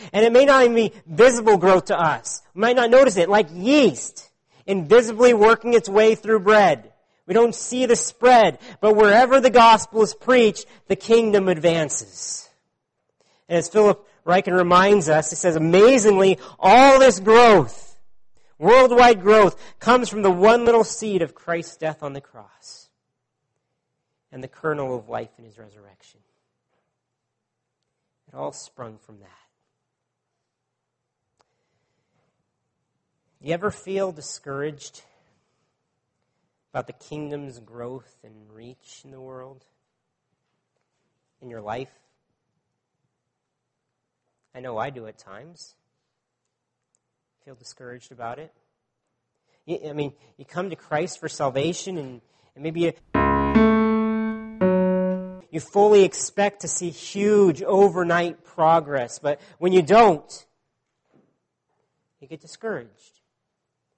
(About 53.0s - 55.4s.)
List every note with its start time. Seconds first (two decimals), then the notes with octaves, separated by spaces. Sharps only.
53.14 C#2
53.55 A3
54.61 F#3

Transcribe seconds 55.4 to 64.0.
you fully expect to see huge overnight progress, but when you don't, you get discouraged.